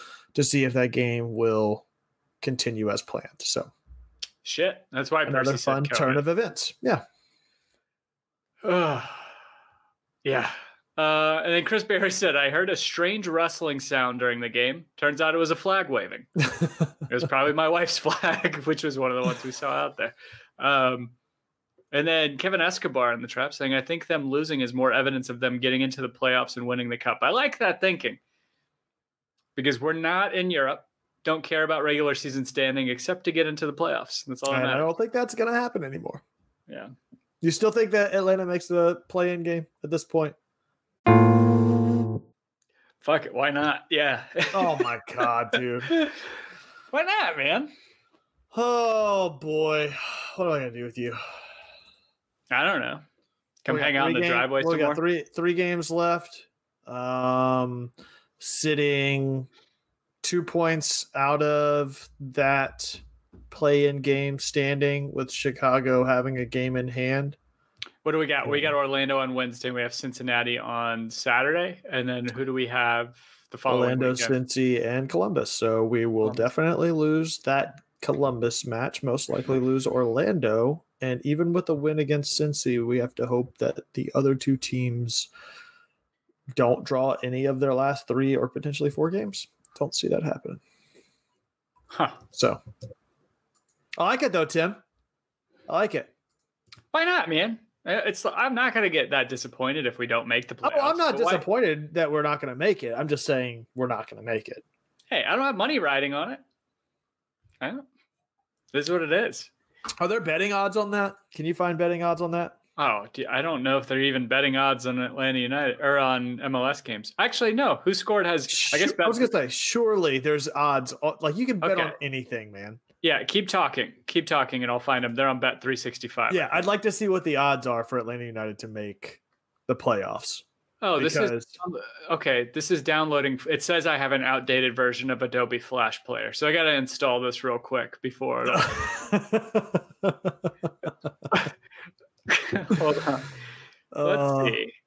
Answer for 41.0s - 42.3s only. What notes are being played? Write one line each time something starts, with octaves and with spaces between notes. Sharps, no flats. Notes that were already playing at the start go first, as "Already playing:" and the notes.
A2 A#3 F4